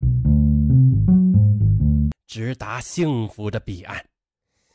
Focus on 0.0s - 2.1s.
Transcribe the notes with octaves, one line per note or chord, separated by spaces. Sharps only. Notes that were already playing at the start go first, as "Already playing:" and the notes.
B1
D2
C3
G#1
F#3
G#2
G#1
D2